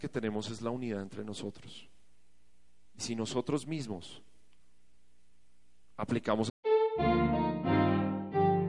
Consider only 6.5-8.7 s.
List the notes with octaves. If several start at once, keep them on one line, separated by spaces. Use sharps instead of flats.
A4
D2 D3 F3 A#3 F4
D#4
G2 D#3 G3 C4 D#4 F4
G2 D3 F3 G4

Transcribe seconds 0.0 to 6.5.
que tenemos es la unidad entre nosotros. Y si nosotros mismos aplicamos